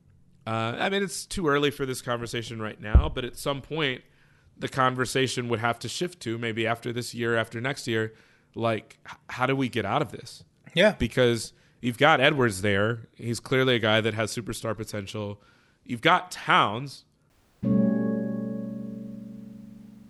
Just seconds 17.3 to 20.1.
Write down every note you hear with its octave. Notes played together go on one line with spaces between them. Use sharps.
B2 G3 A3 C#4 C#5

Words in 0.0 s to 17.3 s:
uh, I mean it's too early for this conversation right now. But at some point, the conversation would have to shift to maybe after this year, after next year, like how do we get out of this? Yeah. because you've got Edwards there. He's clearly a guy that has superstar potential. You've got Towns,